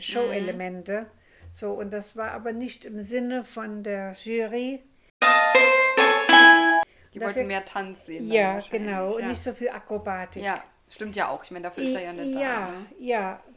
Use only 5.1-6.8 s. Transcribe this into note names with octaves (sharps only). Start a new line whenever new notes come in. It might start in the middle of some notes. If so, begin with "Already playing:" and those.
D#5 F5 A5
C5
A4 C#5 G#5 C#6
E4 G#5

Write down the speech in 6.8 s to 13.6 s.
Die Dafür- wollten mehr Tanz sehen. Ja, genau, und ja. nicht so viel Akrobatik. Ja, stimmt ja auch. Ich meine, dafür ist er ja nicht da. ja, ne? ja.